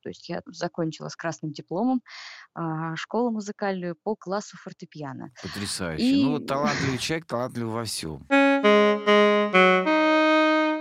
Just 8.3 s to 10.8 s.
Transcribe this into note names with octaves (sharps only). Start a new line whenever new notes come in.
C#4
G#3
G#3
F#3
D#4